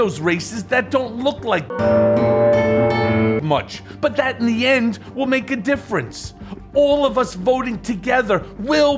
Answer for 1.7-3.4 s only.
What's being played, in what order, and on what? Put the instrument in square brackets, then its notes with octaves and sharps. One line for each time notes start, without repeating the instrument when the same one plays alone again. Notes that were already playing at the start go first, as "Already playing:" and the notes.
Already playing: [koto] F#3 B3
[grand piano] A2 [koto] G3
[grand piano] A#2 [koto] D3
[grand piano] A2 [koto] A4
[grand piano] A#2
[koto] A4
[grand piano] A2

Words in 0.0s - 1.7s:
those races that don't look like